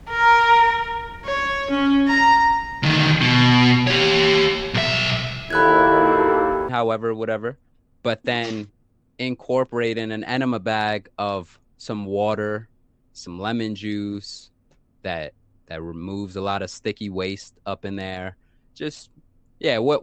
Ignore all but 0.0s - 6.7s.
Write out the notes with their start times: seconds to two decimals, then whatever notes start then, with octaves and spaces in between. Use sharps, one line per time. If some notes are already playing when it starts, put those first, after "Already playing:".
0.10 A#4
1.25 C#5
1.70 C#4
2.08 A#5
2.83 D2 D#3
3.21 B2
3.87 G4 C#5
4.74 B1 E5
5.50 D#2 E4 F#4 A4 B5 F#6 G#6